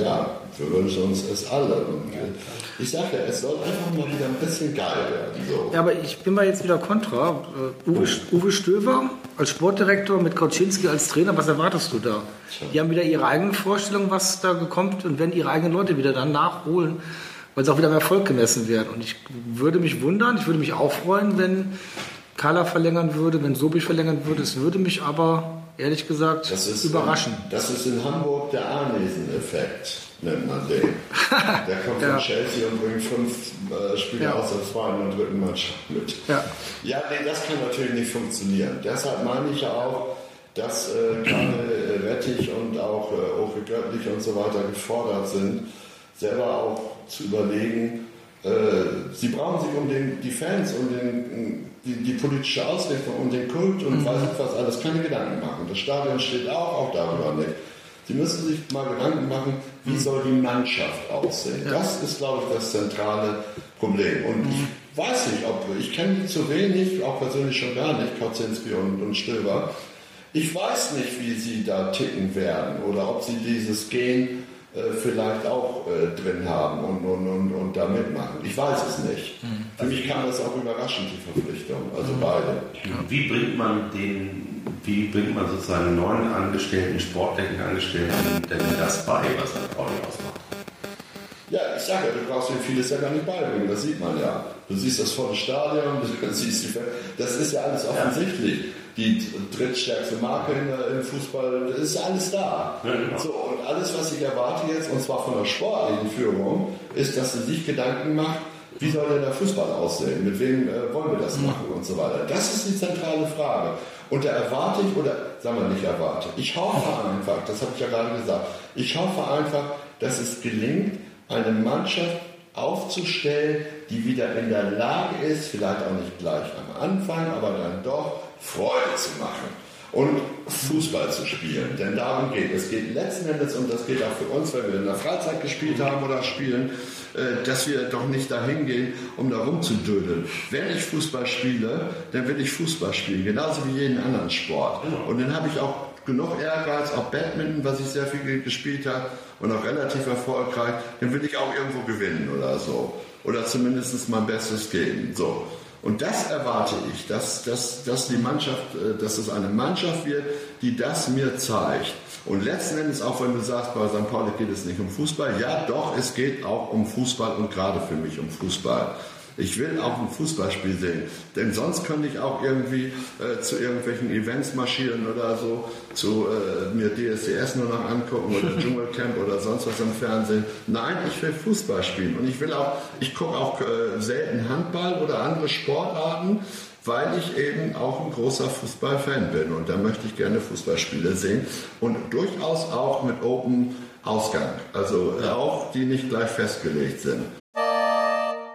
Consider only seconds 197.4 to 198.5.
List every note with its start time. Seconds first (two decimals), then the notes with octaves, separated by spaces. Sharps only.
197.56 A#3 D5 D#5 A5